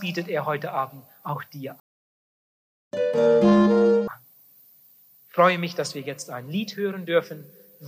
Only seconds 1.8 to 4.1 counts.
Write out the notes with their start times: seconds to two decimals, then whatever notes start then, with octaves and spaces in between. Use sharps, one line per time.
2.93 B4 D5
3.13 D#2 A#4 D5
3.41 G#3 F4
3.68 A#4